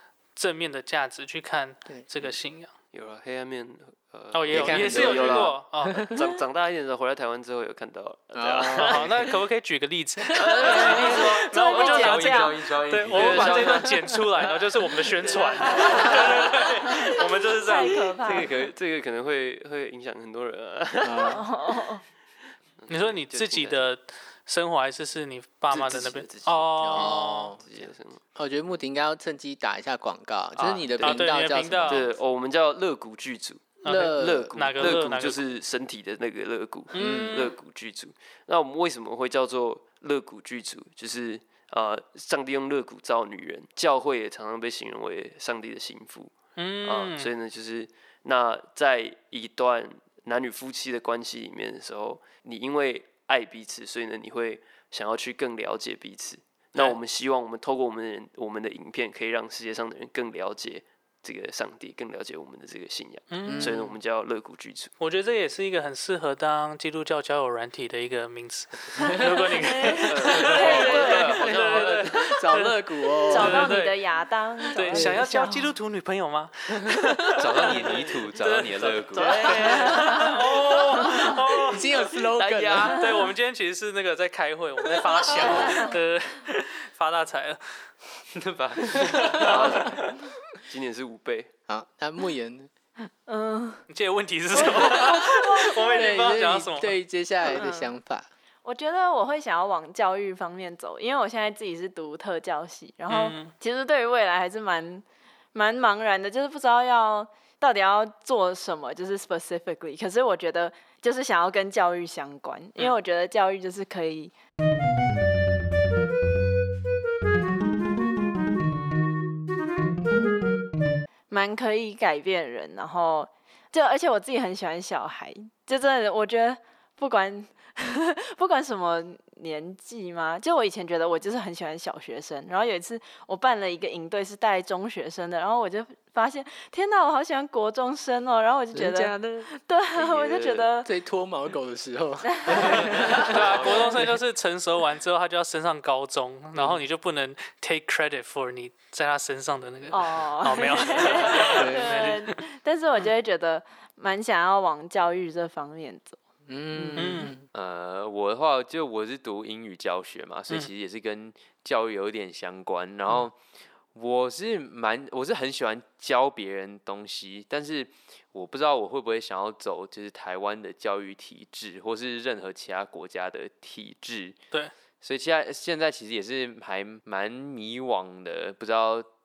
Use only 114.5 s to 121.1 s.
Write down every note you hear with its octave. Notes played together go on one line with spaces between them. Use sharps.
D#3 D#5
D3
F5
B2
B2 F#5
G#2
D5
F#2
F#2
F#2
F2
F2 D5
F#2
A#4
F3
B4
F2
F#2
B4
A#4
F#2 G#4
F3
F#4
F#3
G#3 D#4
G#3
F4
G#3
A#3 F#4
G#3 F4
F#3 D#4
G#3
F#4
D#3
D3
D#3
F#4
D#4
F4
D#3 F#4
F3
F3
A#4
G#3
A#3
G#3 G#4
F#3 A#4
D#3
D5
D3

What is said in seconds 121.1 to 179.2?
蛮可以改变人，然后就而且我自己很喜欢小孩，就真的我觉得不管不管什么年纪嘛，就我以前觉得我就是很喜欢小学生，然后有一次我办了一个营队是带中学生的，然后我就发现天哪，我好喜欢国中生哦，然后我就觉得，对，啊我就觉得最脱毛狗的时候，对啊，国中生就是成熟完之后，他就要升上高中，然后你就不能 take credit for 你在他身上的那个。哦，哦，没有。对，但是我就会觉得蛮想要往教育这方面走。嗯。嗯。呃，我的话就我是读英语教学嘛，所以嗯。其实也是跟教育有一点相关。然后我是蛮，我是很喜欢教别人东西，但是我不知道我会不会想要走就是台湾的教育体制，或是任何其他国家的体制。对，所以现在现在其实也是还蛮迷惘的，不知道